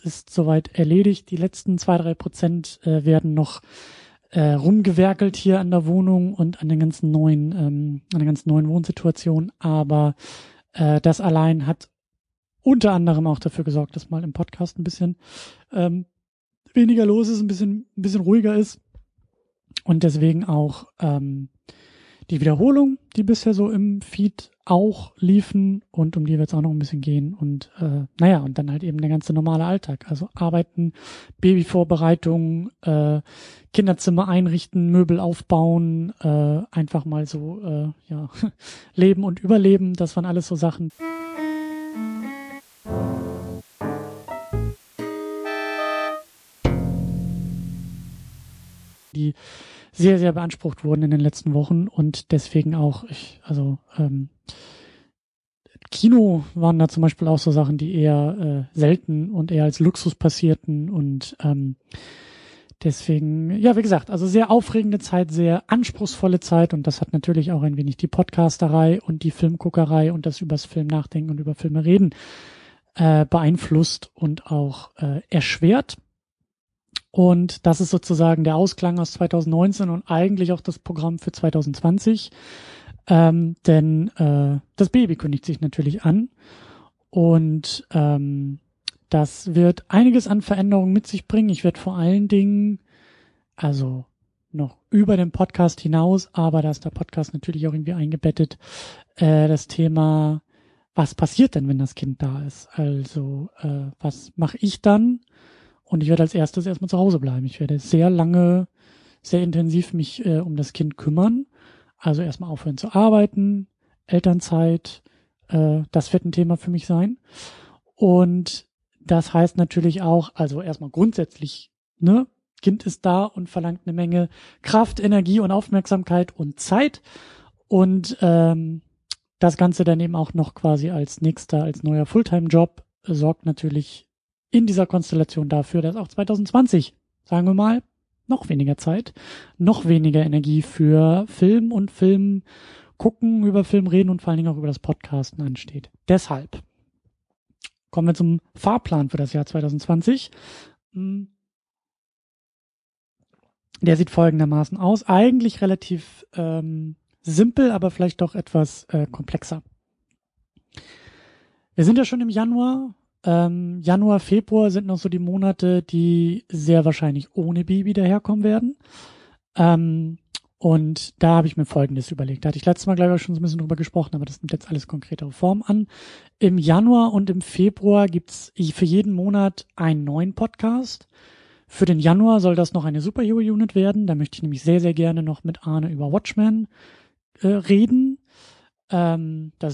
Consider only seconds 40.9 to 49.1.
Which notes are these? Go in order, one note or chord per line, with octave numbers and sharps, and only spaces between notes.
E4
D#4
A3
C#4
F2 A2 C3 F#3 A3
G#2 D3
E5 A#5
A1 G#4
D#4 G#4
E5 G5 A5
D#5
F1 F2 A#2 C#3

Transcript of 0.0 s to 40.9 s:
ist soweit erledigt. Die letzten zwei, drei Prozent äh, werden noch äh, rumgewerkelt hier an der Wohnung und an den ganzen neuen, ähm, an der ganzen neuen Wohnsituation. Aber äh, das allein hat unter anderem auch dafür gesorgt, dass mal im Podcast ein bisschen ähm, weniger los ist, ein bisschen, ein bisschen ruhiger ist. Und deswegen auch ähm, die Wiederholung, die bisher so im Feed auch liefen und um die wird es auch noch ein bisschen gehen. Und äh, naja, und dann halt eben der ganze normale Alltag. Also Arbeiten, Babyvorbereitung, äh, Kinderzimmer einrichten, Möbel aufbauen, äh, einfach mal so äh, ja, Leben und Überleben. Das waren alles so Sachen,